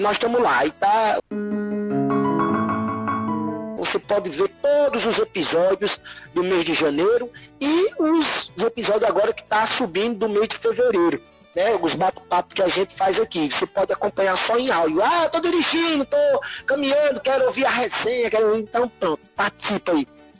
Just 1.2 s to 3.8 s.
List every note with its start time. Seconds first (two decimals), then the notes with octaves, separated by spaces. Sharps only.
1.31 G#3
1.51 G#3
1.71 G#3
1.90 C#3
2.10 G#3 C#6
2.24 E3 B5
2.39 C#6
2.49 A2
2.54 C#6
2.69 A2 C#6
2.88 A2 C#6
3.08 A2 C#6
3.28 D#3 B5
3.47 A3